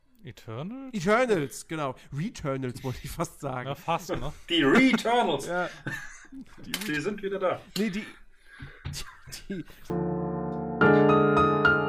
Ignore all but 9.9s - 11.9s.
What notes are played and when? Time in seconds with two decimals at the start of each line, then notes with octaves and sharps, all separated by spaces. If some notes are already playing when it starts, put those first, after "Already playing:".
Already playing: D#2 D3 F3
10.81 D3 G#3 D4 F6
11.09 D#6
11.37 D#6
11.65 F6